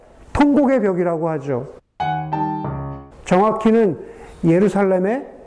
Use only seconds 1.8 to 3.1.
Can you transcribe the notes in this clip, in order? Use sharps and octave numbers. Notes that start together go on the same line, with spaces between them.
D#2 F#5 G#5
D#3 G3 G5 A5
C#2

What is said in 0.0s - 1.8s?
통곡의 벽이라고 하죠.